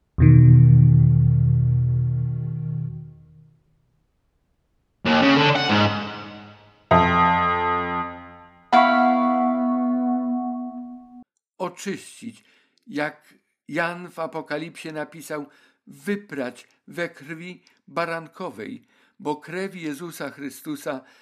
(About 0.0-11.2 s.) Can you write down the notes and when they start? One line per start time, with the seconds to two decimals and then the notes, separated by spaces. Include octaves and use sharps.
0.18 E2 B2 D#3
5.06 D#2
5.21 C#3
5.37 D3
5.56 F#5
5.70 G#2
6.91 F2
8.73 B3 E4 F5 F#5 B5 C#6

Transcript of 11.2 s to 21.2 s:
oczyścić. Jak Jan w Apokalipsie napisał, wyprać we krwi barankowej, bo krew Jezusa Chrystusa